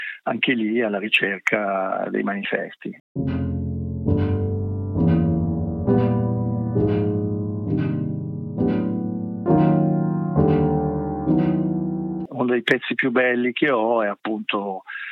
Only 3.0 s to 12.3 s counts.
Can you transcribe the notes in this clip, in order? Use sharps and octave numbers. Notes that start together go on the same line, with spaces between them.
F1 F2 C#3 F3
G1 G2 D3
F#1 E2 C#3
A#2 G3 B3
G#2 F3 G#3
C3 D#3 G3 A#3 D4
A2 F#3 B3 D4 G4
D#3 F#3 A#3 C#4 F4
D#2 D3 G3
D#3 F#3 B3 E4